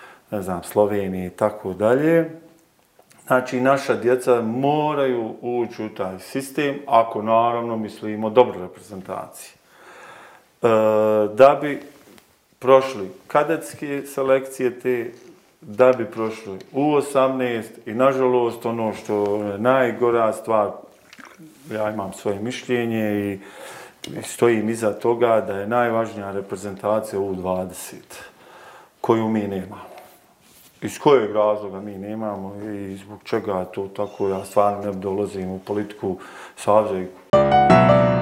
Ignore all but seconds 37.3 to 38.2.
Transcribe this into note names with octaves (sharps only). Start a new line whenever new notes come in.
C#2 D5
F#5
B2 F#3 E5
D5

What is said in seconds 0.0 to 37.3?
ne znam, Slovenije i tako dalje. Znači, naša djeca moraju ući u taj sistem, ako naravno mislimo dobro reprezentacije. E, da bi prošli kadetske selekcije te, da bi prošli u 18 i nažalost ono što je najgora stvar, ja imam svoje mišljenje i stojim iza toga da je najvažnija reprezentacija u 20 koju mi nemamo. Iz kojeg razloga mi nemamo i zbog čega to tako, ja stvarno ne dolazim u politiku savze